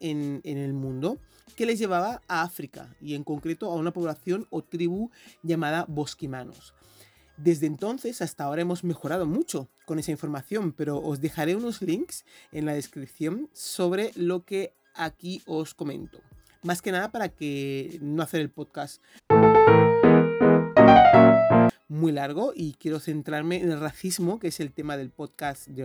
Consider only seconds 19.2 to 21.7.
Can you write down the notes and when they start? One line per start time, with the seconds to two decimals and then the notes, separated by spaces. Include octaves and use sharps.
19.30 A2 E3 A3 A4
19.43 A4
19.55 A4
19.67 A2 E3 A3 A#4
20.03 E3 G#3 B3
20.41 E3 G#3 B3
20.76 A#2 F#3 A#3 C#4 D#5
20.88 G5
20.96 F#5
21.05 F5
21.13 A#2 F#3 A#3 C#4 E5
21.50 A#2 F3 A#3